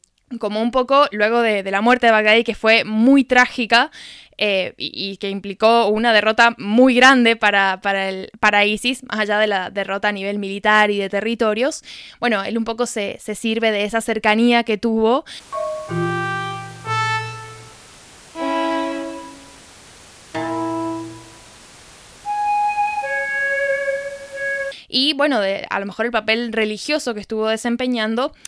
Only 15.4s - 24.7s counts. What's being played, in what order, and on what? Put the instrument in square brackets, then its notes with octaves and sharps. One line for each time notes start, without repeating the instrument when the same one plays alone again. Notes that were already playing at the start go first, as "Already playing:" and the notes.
[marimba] D#5 E5 C#6
[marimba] A#2 E3 F4 [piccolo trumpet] G4
[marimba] A#2 [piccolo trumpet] A4
[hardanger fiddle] C#4 E4
[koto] A#2 [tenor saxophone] E4
[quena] G#5
C#5
C#5